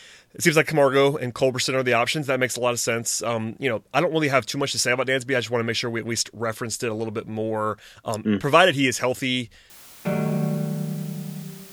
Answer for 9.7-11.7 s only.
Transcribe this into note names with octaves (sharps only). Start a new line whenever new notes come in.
D#3 F#3 G3 A3